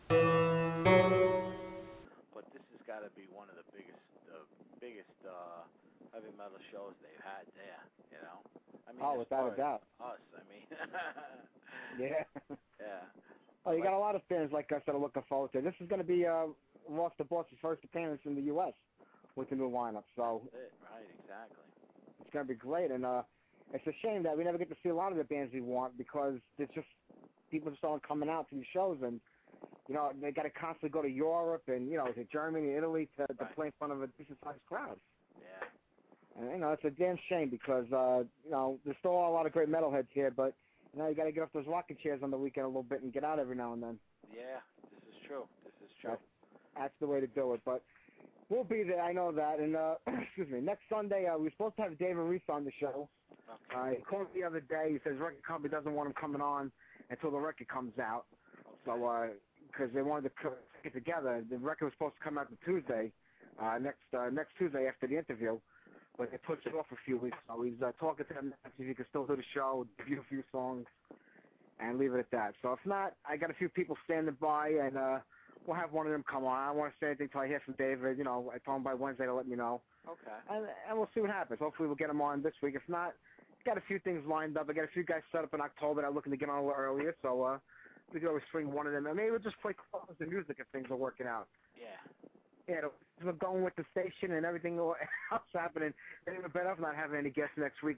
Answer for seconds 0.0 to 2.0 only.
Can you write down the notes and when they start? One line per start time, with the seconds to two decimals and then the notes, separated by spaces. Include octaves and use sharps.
0.10 E3
0.85 F#3